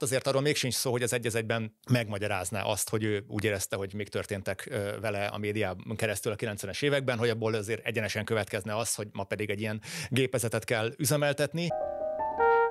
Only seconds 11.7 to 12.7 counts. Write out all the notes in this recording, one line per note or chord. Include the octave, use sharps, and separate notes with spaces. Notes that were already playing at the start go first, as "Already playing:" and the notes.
Already playing: D#5 F#5 G5
D5
D#5
A5
A5
A#4 G5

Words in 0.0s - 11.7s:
azért arról még sincs szó, hogy az egy egyben megmagyarázná azt, hogy ő úgy érezte, hogy még történtek vele a médiában keresztül a 90-es években, hogy abból azért egyenesen következne az, hogy ma pedig egy ilyen gépezetet kell üzemeltetni.